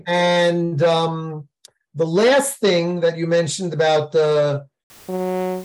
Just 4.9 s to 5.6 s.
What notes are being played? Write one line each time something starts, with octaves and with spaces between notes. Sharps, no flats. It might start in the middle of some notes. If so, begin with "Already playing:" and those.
F#3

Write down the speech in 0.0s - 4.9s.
And um, the last thing that you mentioned about the